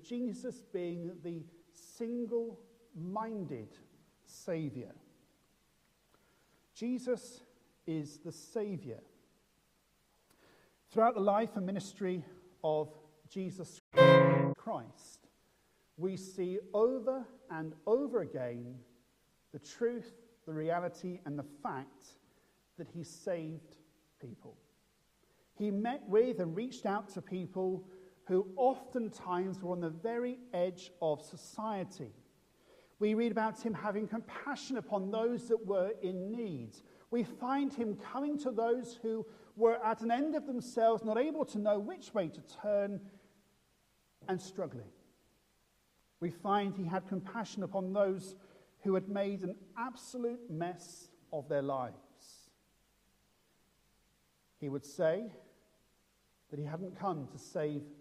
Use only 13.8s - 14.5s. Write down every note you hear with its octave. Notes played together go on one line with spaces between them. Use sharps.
C#3 E3 C5